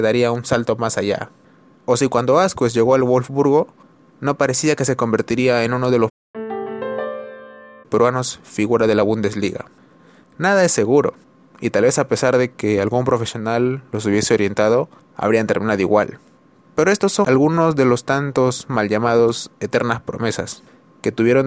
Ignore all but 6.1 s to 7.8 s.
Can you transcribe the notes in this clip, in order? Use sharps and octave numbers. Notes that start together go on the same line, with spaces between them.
A3
G4
A3
C5
D5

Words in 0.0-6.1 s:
daría un salto más allá. O si cuando Ascuez llegó al Wolfsburgo no parecía que se convertiría en uno de los